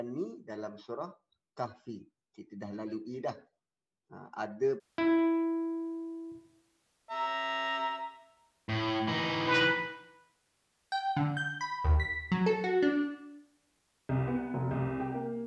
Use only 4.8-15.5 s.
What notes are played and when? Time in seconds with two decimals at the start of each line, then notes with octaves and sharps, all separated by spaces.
4.98 E4
7.11 E5 A#5
8.69 A2
9.08 E3 D#4
9.47 B4
10.92 G5
11.16 D3
11.37 G6
11.61 B5
11.84 D#2
12.00 B6
12.32 F#3
12.46 A4
12.64 F#4
12.83 D4
14.09 C2
14.27 B3
14.54 F1
14.71 C2
15.00 G4
15.14 A#3